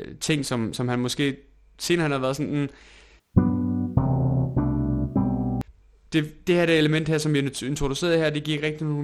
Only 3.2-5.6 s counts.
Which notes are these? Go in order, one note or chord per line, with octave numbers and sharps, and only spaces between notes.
G2 F#3 B3 D4
E1 D2 C3 F#3
C2 B2 A3 D4
B1 B2 G3 C4